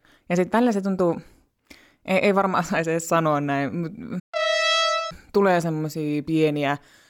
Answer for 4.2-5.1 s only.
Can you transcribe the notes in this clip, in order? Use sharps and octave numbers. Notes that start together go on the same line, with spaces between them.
D#5 E5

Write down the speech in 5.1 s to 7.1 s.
tulee semmoisia pieniä